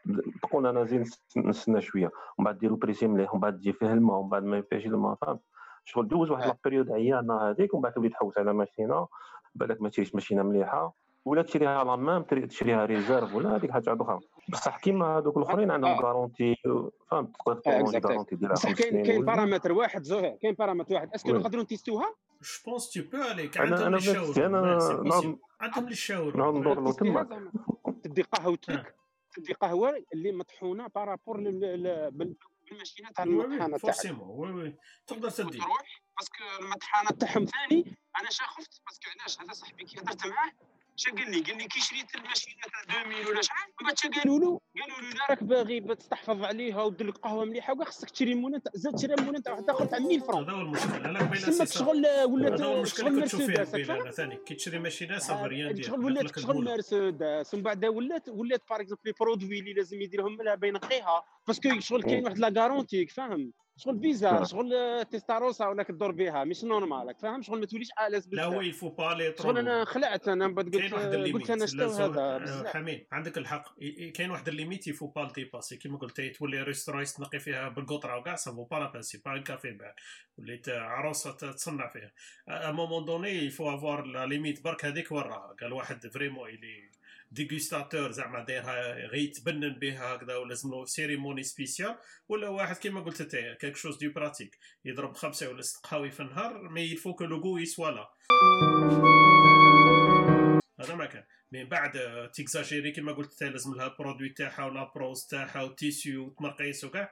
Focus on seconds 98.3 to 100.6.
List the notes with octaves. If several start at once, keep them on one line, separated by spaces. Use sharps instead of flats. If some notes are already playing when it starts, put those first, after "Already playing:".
Already playing: B3 D6
F#3
D#3
D4
B3 C#6
F#3
D#3
D4
B3
F#3
D#3